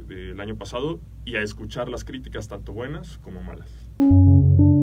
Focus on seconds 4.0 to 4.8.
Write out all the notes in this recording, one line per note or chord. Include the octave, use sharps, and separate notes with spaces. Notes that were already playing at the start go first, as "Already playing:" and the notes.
Already playing: C#4
F#2
C#3
F#2
C#3 D4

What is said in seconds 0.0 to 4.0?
del año pasado y a escuchar las críticas tanto buenas como malas.